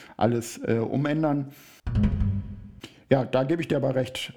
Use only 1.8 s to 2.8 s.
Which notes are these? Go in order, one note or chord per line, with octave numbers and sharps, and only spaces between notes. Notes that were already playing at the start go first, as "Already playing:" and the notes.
A#2
G#2
C#3
F2
G2